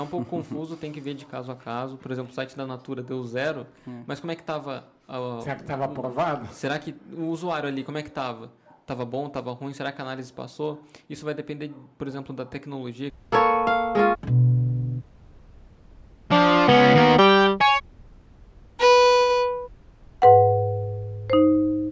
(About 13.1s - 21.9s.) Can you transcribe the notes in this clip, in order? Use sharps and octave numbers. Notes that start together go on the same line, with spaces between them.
A#3 A4 B4 C#5
F5
G#3 C#4 F4
B2 D3
F3 D4
C#2 B3 C#4
D#3 A#3
G3 G5
C#5 G#5
B4
G#2 B4 F#5
D#4 C5